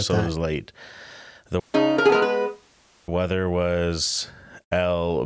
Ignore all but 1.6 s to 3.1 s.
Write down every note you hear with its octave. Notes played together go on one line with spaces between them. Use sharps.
C#3 D#4
A#4
G#4
G#3 B3 A#4
B4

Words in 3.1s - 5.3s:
weather was El